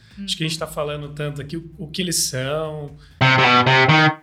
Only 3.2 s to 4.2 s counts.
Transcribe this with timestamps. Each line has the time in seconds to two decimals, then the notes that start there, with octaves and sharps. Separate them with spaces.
3.21 C3
3.38 C3
3.43 B2
3.67 C3
3.89 D#3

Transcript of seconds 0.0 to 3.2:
Hum. Acho que a gente está falando tanto aqui o, o, que eles são,